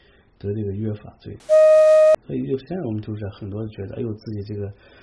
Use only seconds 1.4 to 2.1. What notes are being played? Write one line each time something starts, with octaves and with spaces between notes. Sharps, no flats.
D#5